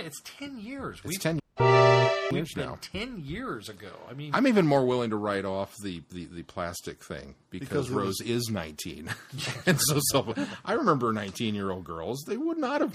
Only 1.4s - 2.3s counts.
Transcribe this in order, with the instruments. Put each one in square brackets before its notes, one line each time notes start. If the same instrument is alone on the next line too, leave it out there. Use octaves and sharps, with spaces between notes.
[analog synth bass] B2 [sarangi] G4 [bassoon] A#4 [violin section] D5 E5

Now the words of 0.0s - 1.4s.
It's ten years. It's 10